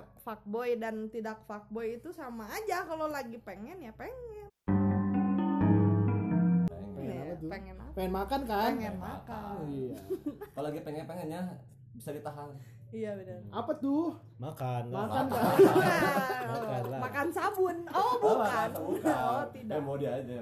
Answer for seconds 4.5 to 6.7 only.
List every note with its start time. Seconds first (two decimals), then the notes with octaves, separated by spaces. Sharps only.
4.68 G2 G3
4.91 G3
5.14 C#4
5.38 E4
5.61 G#2 F3
5.85 F3
6.08 C4
6.31 F3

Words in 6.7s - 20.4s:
Pengen. Ya, Apa tuh? pengen apa? Pengen makan kan? Pengen makan. Iya. Kalau lagi pengen-pengennya bisa ditahan. Iya benar. Apa tuh? makan. Makan kan? Makan, lah. makan sabun. Oh, bukan. Oh, bukan. Oh, tidak. Eh, mau dia aja.